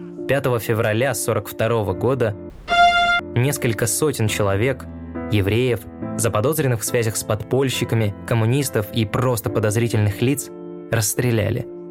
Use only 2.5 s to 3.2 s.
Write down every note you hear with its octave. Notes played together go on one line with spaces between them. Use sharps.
F5